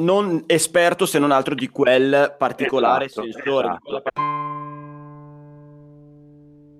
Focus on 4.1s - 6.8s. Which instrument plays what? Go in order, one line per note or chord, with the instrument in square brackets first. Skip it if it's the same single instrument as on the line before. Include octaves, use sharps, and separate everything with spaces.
[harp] D3 C6